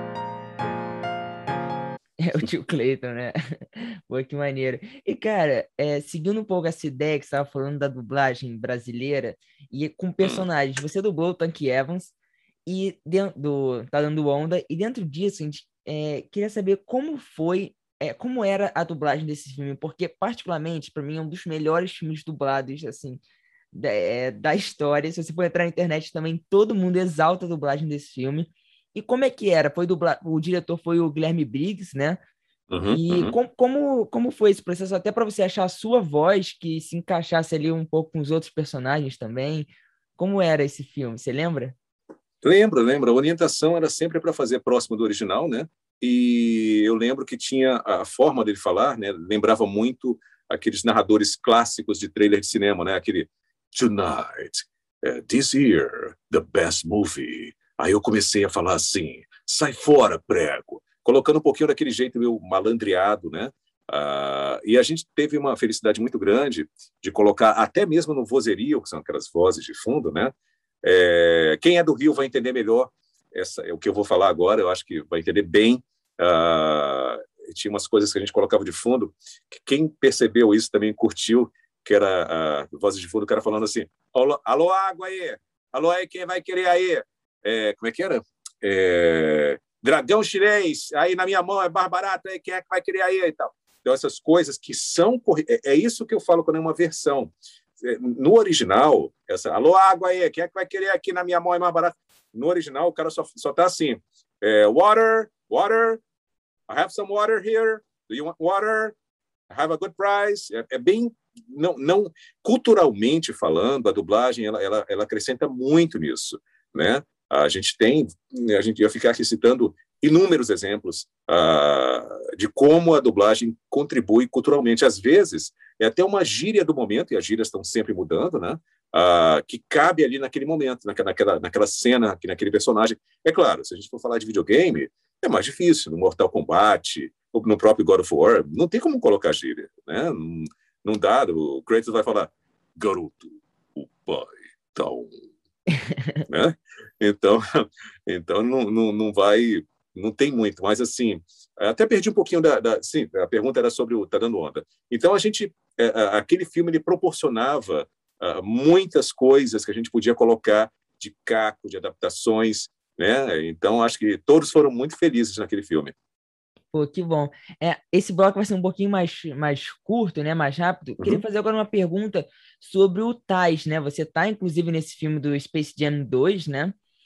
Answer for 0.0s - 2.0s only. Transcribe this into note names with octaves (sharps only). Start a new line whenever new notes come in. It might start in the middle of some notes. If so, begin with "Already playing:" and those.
Already playing: A#2 F3 G#3 F5
A#5
A#2 F3 G#3 G#5
F5
C#3 F3 A#3 G#5
G#5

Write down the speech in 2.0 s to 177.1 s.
É o tio Clayton, né? Pô, que maneiro. E, cara, é, seguindo um pouco essa ideia que você estava falando da dublagem brasileira, e com personagens, você dublou o Tank Evans, e dentro do, tá dando onda, e dentro disso, a gente é, queria saber como foi é, como era a dublagem desse filme, porque, particularmente, para mim, é um dos melhores filmes dublados, assim, da, é, da história. Se você for entrar na internet também, todo mundo exalta a dublagem desse filme. E como é que era? Foi dubla... O diretor foi o Guilherme Briggs, né? Uhum, e uhum. Com, como, como foi esse processo, até para você achar a sua voz que se encaixasse ali um pouco com os outros personagens também? Como era esse filme? Você lembra? Lembro, lembro. A orientação era sempre para fazer próximo do original, né? E eu lembro que tinha a forma dele falar, né? Lembrava muito aqueles narradores clássicos de trailer de cinema, né? Aquele Tonight, uh, this year, the best movie. Aí eu comecei a falar assim: sai fora, prego. Colocando um pouquinho daquele jeito meio malandreado, né? Uh, e a gente teve uma felicidade muito grande de colocar até mesmo no vozerio, que são aquelas vozes de fundo, né? É, quem é do Rio vai entender melhor essa, o que eu vou falar agora, eu acho que vai entender bem. Uh, tinha umas coisas que a gente colocava de fundo, que quem percebeu isso também curtiu, que era uh, voz de fundo, o cara falando assim, alô, alô água aí, alô aí, quem vai querer aí? É, como é que era? É, dragão chinês, aí na minha mão é barbarato, aí quem é que vai querer aí e tal. Então, essas coisas que são. É, é isso que eu falo quando é uma versão. É, no original, essa, alô, água aí, quem é que vai querer aqui na minha mão é mais barato? No original, o cara só, só tá assim: é, water, water, I have some water here, do you want water? I have a good price. É, é bem. Não, não culturalmente falando, a dublagem ela, ela, ela acrescenta muito nisso, né? A gente tem, a gente ia ficar aqui citando inúmeros exemplos uh, de como a dublagem contribui culturalmente. Às vezes, é até uma gíria do momento, e as gírias estão sempre mudando, né? Uh, que cabe ali naquele momento, naquela, naquela cena, naquele personagem. É claro, se a gente for falar de videogame, é mais difícil. No Mortal Kombat, ou no próprio God of War, não tem como colocar gíria, né? Não, não dá, o Kratos vai falar, garoto, o pai tal. né? Então, então não, não, não vai não tem muito, mas assim, até perdi um pouquinho da, da sim, a pergunta era sobre o Tá Dando Onda. Então a gente, é, aquele filme ele proporcionava uh, muitas coisas que a gente podia colocar de caco, de adaptações, né? Então acho que todos foram muito felizes naquele filme. Pô, que bom. É, esse bloco vai ser um pouquinho mais, mais curto, né? Mais rápido. Uhum. Queria fazer agora uma pergunta sobre o Tais, né? Você tá, inclusive, nesse filme do Space Jam 2, né?